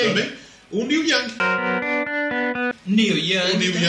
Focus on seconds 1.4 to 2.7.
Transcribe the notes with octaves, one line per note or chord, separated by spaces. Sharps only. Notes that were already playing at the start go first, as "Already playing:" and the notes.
Already playing: F#3 A#4 C5
B3
D4
D4
B3
B3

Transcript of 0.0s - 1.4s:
Quem? também? O Neil Young.